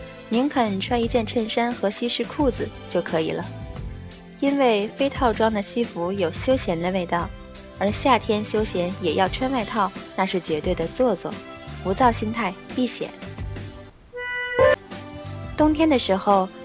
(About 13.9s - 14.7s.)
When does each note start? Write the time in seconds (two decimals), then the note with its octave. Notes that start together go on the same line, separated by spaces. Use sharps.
14.14 B4
14.59 C5 D5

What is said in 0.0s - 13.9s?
宁肯穿一件衬衫和西式裤子就可以了。因为非套装的西服有休闲的味道，而夏天休闲也要穿外套，那是绝对的做作，浮躁心态避险。